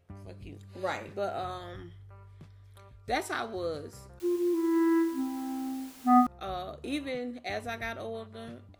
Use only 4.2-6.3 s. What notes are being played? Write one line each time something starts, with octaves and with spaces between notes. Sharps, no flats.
F4
F4
E4
C4
B3